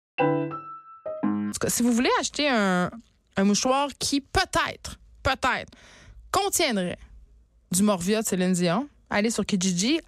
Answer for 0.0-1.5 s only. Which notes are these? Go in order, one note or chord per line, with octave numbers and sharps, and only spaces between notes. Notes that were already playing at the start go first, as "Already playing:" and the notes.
D3 E4 B4 G5 E7
E6
D#5
G#2